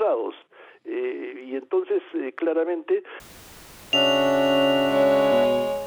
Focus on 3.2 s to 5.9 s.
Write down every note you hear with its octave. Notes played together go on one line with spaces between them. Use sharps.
C#3 C#4 D4 F#4 E5 F7
G#3 C#5
B2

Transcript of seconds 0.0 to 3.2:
lados. Eh, y entonces eh, claramente